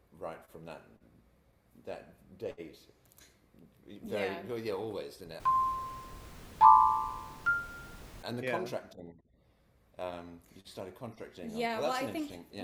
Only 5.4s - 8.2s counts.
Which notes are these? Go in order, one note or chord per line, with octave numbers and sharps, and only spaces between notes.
C6
A5 B5 C6 D6
F6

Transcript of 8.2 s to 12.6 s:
And the Yeah. contracting, um, you started contracting. Yeah, well, well, I think yeah.